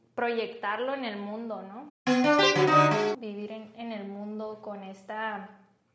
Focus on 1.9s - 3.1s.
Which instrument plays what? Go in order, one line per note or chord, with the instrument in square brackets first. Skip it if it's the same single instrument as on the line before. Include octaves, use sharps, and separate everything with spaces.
[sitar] B3
D4
G4 C5
D3 F#3
D3 D#4
G#3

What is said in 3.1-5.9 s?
Vivir en, en el mundo con esta